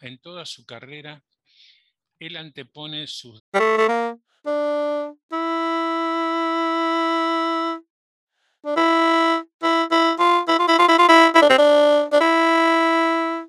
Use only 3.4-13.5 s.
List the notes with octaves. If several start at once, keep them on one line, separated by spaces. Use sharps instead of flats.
G3
A3
A3
A#3
D4
E4
D4
E4
E4
E4
F4
E4
F4
E4
F4
E4
F4
E4
E4
D4
C4
D4
D4
E4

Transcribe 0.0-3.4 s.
en toda su carrera él antepone sus